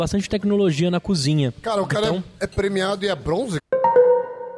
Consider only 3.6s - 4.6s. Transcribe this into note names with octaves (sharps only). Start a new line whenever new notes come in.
C5
A#5
B4